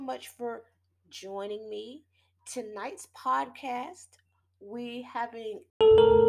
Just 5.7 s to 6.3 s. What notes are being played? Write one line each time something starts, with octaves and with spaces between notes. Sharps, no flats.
A4
A#4